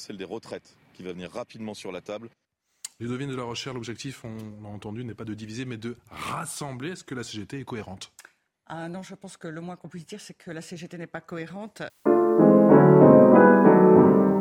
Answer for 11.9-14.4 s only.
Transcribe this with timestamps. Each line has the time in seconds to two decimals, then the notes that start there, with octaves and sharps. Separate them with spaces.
12.05 A3 D4 F4
12.38 E3 G#3 C4
12.69 D3 F#3 A3 C#4 E4
13.01 B2 G#3 C4 D#4
13.32 G3 B3 E4 G#4 B4
13.64 D#3 F#3 A3 D4
13.95 C3 D#3 G3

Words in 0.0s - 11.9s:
celle des retraites qui va venir rapidement sur la table. Ludovine de la Rochère, l'objectif, on l'a entendu, n'est pas de diviser, mais de rassembler. Est-ce que la CGT est cohérente? Ah non, je pense que le moins qu'on puisse dire, c'est que la CGT n'est pas cohérente.